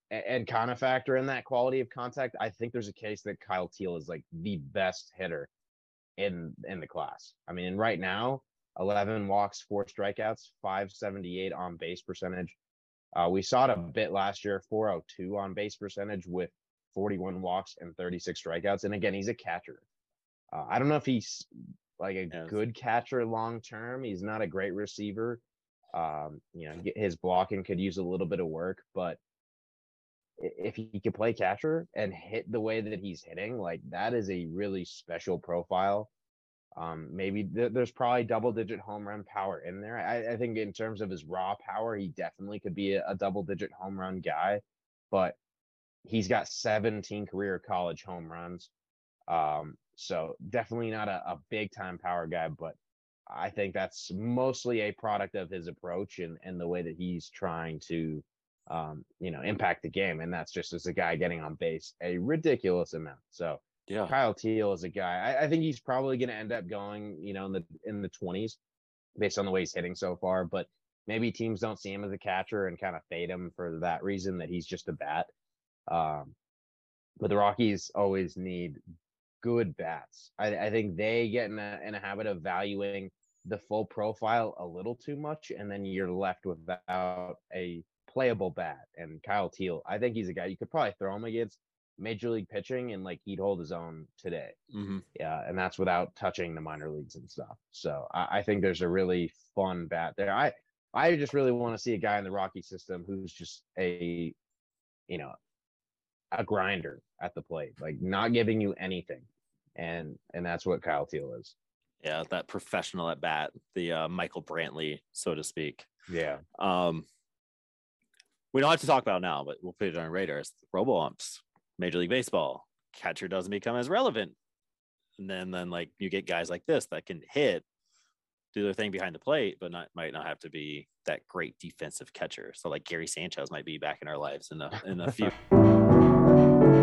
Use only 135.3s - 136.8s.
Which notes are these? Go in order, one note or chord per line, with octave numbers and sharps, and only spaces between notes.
A1 A2 G3
F#1 F#2 E3 B3
D3 F#3 B3 D4
C#3 G3 C#4 E4 A4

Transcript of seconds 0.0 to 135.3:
and, kind of factor in that quality of contact, I think there's a case that Kyle Teel is like the best hitter in in the class. I mean, right now, 11 walks, four strikeouts, 578 on base percentage. Uh, we saw it a bit last year, 402 on base percentage with 41 walks and 36 strikeouts. And again, he's a catcher. Uh, I don't know if he's like a Yes. good catcher long term. He's not a great receiver. Um, you know, his blocking could use a little bit of work, but if he could play catcher and hit the way that he's hitting, like that is a really special profile. Um, maybe th- there's probably double digit home run power in there. I, I think in terms of his raw power, he definitely could be a, a double digit home run guy, but he's got 17 career college home runs. Um, so definitely not a, a big time power guy, but I think that's mostly a product of his approach and, and the way that he's trying to, um, you know, impact the game. And that's just as a guy getting on base a ridiculous amount. So Yeah. Kyle Teel is a guy. I, I think he's probably going to end up going, you know, in the in the twenties, based on the way he's hitting so far. But maybe teams don't see him as a catcher and kind of fade him for that reason that he's just a bat. Um, but the Rockies always need good bats. I, I think they get in a in a habit of valuing the full profile a little too much, and then you're left without a playable bat. And Kyle Teel, I think he's a guy you could probably throw him against major league pitching and like he'd hold his own today. hmm Yeah, and that's without touching the minor leagues and stuff. So I, I think there's a really fun bat there. I I just really want to see a guy in the Rocky system who's just a, you know, a grinder at the plate, like not giving you anything, and and that's what Kyle Teel is. Yeah, that professional at bat, the uh, Michael Brantley, so to speak. Yeah, Um, we don't have to talk about it now, but we'll put it on our radar. It's robo umps, Major League Baseball. Catcher doesn't become as relevant, and then then like you get guys like this that can hit, do their thing behind the plate, but not might not have to be that great defensive catcher. So like Gary Sanchez might be back in our lives in a in a few